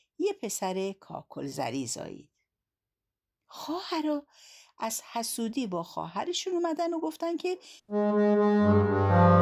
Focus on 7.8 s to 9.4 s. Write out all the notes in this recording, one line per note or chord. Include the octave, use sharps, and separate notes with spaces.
G#3
G#3
G#3
G2
G2
F3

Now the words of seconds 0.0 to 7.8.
یه پسر کاکل زایید. خواهرا از حسودی با خواهرشون اومدن و گفتن که